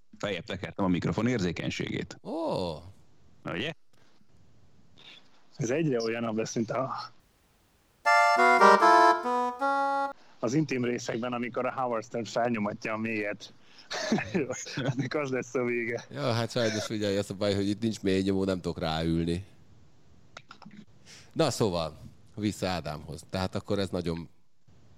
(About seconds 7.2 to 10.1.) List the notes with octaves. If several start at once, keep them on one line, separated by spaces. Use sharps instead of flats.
D5 F5 A5
B3 F#4 F5
G3 G#3 G4 A#4
E4 F4 A4
B3
C#4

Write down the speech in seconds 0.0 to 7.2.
feljebb tekertem a mikrofon érzékenységét. Ó. Oh. Ugye? Ez egyre olyanabb lesz, mint a,